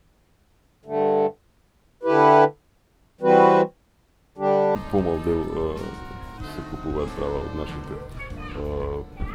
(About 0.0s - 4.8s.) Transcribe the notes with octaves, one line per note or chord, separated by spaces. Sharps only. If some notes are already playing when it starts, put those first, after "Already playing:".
G2 D3 A3
D3 A3 E4 G4 B4
E3 G3 C4 F#4 B4
D3 G3 D4 G4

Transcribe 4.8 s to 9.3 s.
помал дел а, се купуваат права од нашите а,